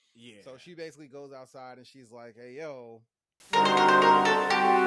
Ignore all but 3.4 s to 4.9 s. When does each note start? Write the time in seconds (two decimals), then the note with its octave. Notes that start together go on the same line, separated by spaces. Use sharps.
3.53 D3 G3 C4 D#4 F#4 A#4
3.65 C5
3.77 A#4
3.88 C5
4.02 A#4
4.25 A4
4.50 G3 C4 F#4 G4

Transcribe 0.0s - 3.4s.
Yeah. So she basically goes outside and she's like, "Hey yo,